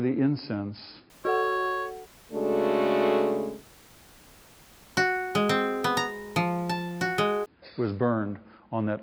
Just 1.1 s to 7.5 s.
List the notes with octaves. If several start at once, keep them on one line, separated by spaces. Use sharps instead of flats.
F#4 A4 C#5 F#5
C#3 G#3 A3 D4 F#4 A4
F#4
G#3
C4
B3
A#5
F3
A5
F#4
G#3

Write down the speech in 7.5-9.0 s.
was burned on that